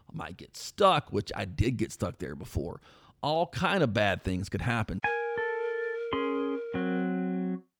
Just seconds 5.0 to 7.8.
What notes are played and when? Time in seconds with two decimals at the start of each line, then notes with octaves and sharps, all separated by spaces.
5.04 A#4 G#5
5.38 A4
6.13 C#4 G#4 C6
6.74 F#3 C4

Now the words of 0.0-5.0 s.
I might get stuck, which I did get stuck there before. All kind of bad things could happen.